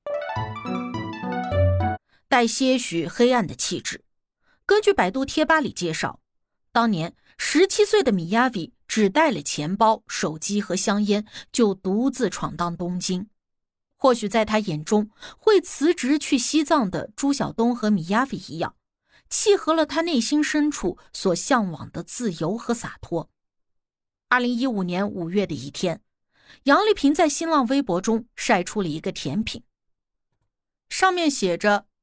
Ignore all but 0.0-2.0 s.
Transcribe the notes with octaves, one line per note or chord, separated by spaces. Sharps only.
D5
E5
F#5
A5
A2 B5
D6
F#3 B3 E6
D6
A2 B5
A5
F#3 B3
F#5
E5
F#2 D5
A3 E4 F#5